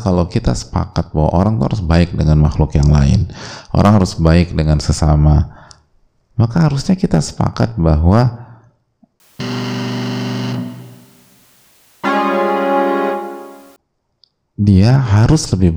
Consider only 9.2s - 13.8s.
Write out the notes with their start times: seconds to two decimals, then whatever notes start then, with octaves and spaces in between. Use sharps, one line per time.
9.40 B2 G3
12.04 G3 G#3 C#4 F4 G#4